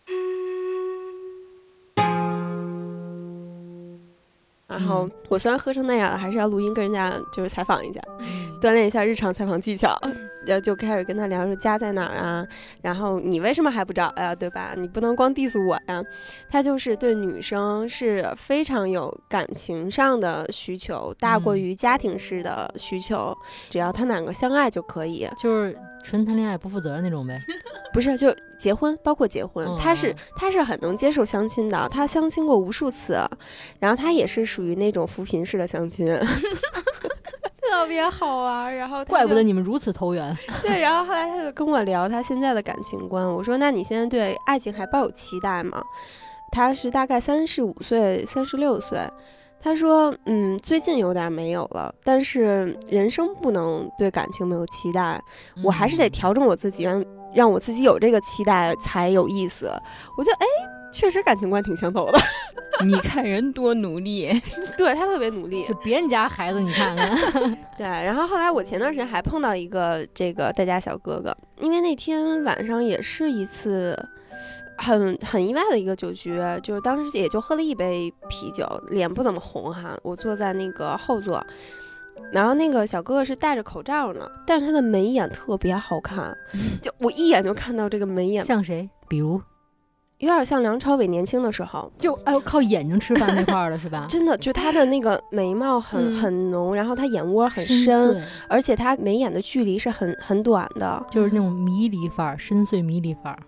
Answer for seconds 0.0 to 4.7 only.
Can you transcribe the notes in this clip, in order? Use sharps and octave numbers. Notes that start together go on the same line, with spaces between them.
F#4
F3 G#4